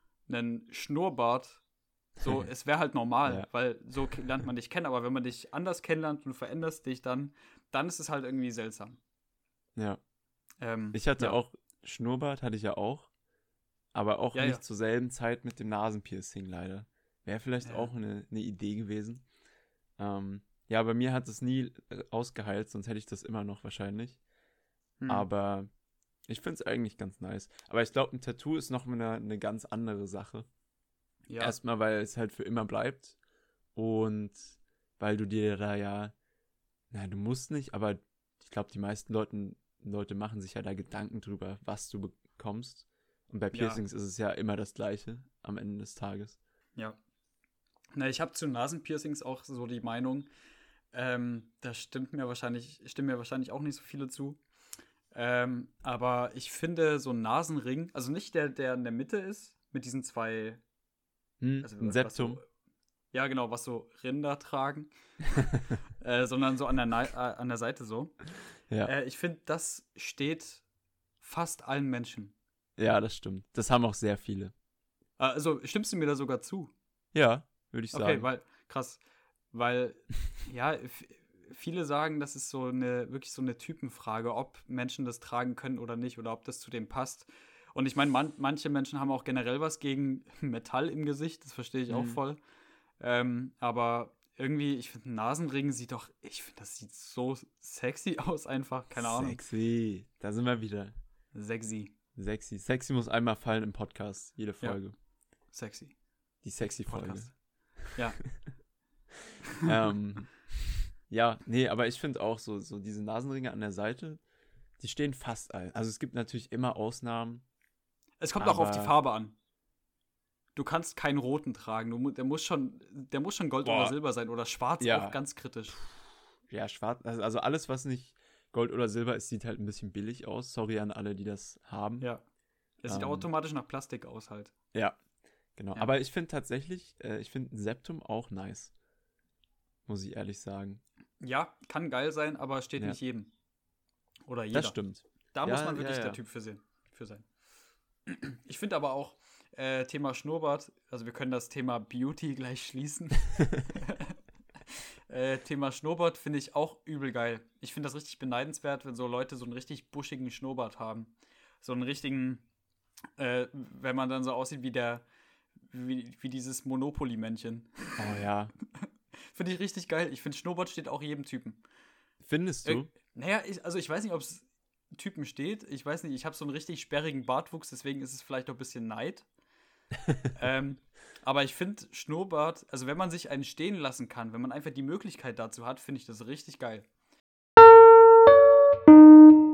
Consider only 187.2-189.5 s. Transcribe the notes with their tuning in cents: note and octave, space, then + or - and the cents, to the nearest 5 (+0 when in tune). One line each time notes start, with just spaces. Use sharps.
A#4 -45
C#5 +40
D#4 -20